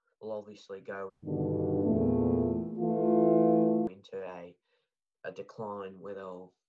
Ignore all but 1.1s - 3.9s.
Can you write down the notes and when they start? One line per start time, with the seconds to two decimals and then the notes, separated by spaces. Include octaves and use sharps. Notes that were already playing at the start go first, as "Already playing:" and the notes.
1.24 G2 B2 D3 D#3
1.84 E2 A#2 A3
2.79 E3 A3 F4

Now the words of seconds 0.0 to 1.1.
will obviously go